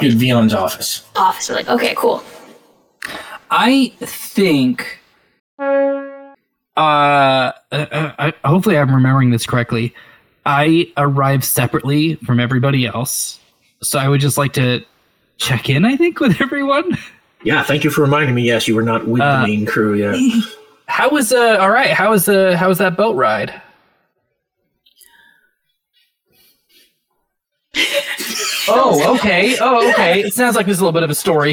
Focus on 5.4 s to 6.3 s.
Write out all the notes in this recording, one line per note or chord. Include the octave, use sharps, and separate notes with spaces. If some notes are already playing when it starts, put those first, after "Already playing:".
C#4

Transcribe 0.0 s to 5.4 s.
you at Vion's office. Office like Okay, cool. I think.